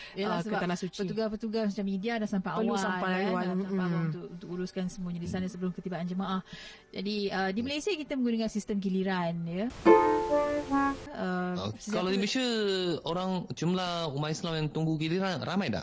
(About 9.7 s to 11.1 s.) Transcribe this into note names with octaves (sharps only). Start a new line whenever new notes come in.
D#4 F4 A4 C5
D4
C#4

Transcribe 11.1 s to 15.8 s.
Uh, Uh, kalau di Malaysia orang jumlah umat Islam yang tunggu giliran ramai tak?